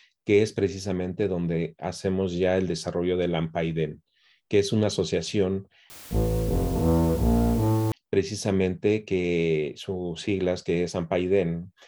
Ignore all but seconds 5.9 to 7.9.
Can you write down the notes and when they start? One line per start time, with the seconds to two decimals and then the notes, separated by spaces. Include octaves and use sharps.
6.12 A1
6.48 F1
6.80 E2
7.19 A#1
7.59 A2